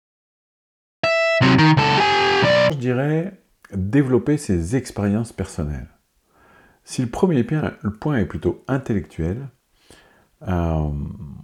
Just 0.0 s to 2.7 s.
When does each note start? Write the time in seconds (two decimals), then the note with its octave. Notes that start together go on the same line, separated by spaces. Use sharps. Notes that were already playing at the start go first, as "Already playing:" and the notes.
1.04 E5
1.42 C3 F#3
1.59 D#3
1.77 C#2 A4
1.98 G4 G#5
2.42 B1 D5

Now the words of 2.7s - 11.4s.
je dirais développer ses expériences personnelles. Si le premier point est plutôt intellectuel, euh,